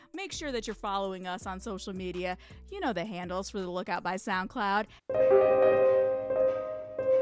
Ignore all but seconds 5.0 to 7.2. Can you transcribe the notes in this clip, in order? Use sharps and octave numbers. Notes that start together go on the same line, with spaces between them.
C5
D#5
C5
G4
D#5
C5
D#5
C5
C5
D#5
C5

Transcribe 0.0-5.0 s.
make sure that you're following us on social media. You know the handles for the Lookout by SoundCloud